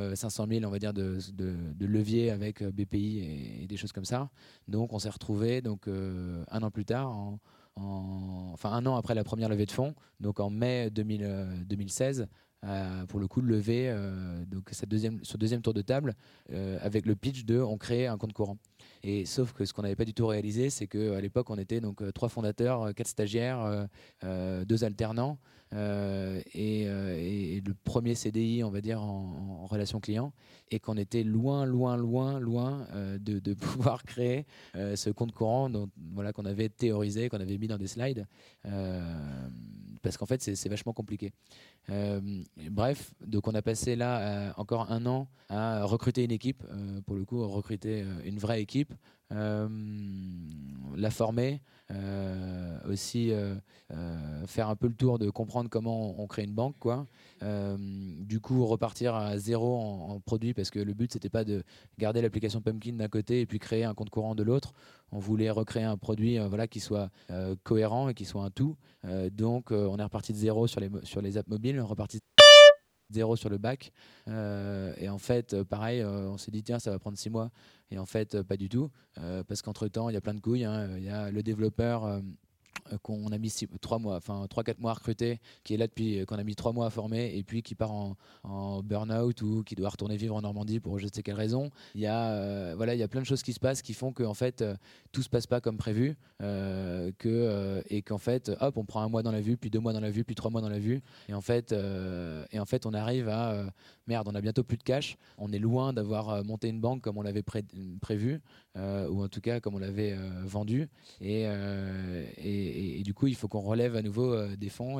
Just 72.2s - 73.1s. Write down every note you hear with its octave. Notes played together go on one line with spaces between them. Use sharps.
D5